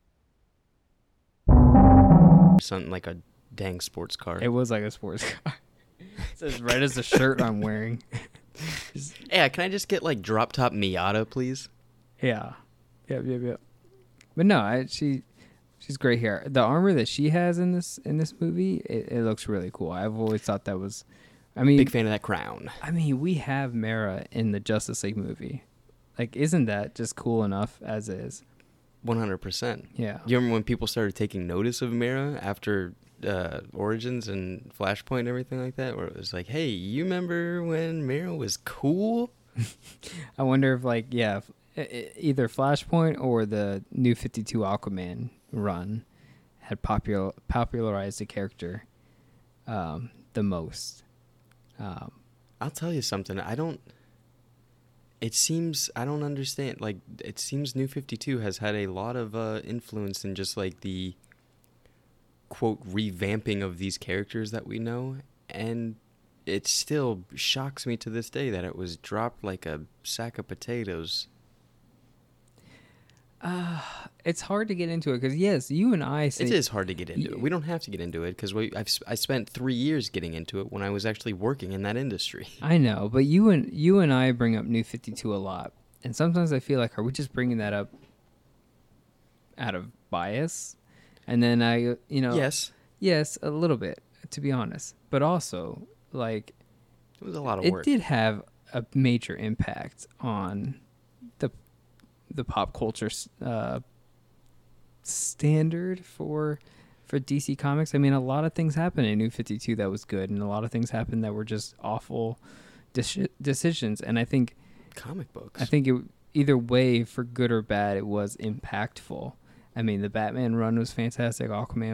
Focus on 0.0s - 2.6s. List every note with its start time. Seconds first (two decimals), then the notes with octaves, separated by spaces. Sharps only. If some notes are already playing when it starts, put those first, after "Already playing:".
1.48 G1 C#2 B2
1.74 F#1 G3 C4
2.10 D#3 E3 F#3